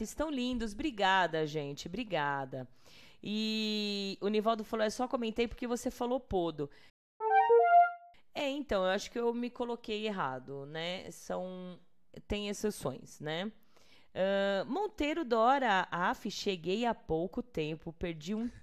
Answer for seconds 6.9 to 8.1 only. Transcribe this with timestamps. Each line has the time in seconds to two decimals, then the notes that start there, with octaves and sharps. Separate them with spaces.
7.20 A4
7.30 G5
7.40 A#5
7.49 A#4
7.59 F5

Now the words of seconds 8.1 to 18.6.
É, então, eu acho que eu me coloquei errado, né? São. Tem exceções, né? Ah, Monteiro Dora, af, cheguei há pouco tempo, perdi um